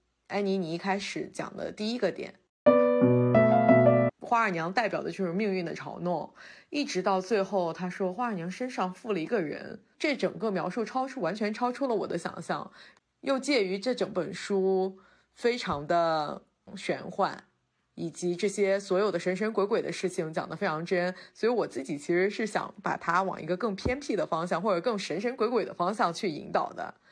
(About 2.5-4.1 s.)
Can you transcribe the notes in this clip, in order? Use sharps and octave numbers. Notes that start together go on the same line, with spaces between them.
B3 D5
B2
A3 E5
F5
B2 E5
D5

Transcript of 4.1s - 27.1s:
花二娘代表的就是命运的嘲弄，一直到最后，他说花二娘身上附了一个人，这整个描述超出完全超出了我的想象，又介于这整本书非常的玄幻，以及这些所有的神神鬼鬼的事情讲得非常真，所以我自己其实是想把它往一个更偏僻的方向，或者更神神鬼鬼的方向去引导的。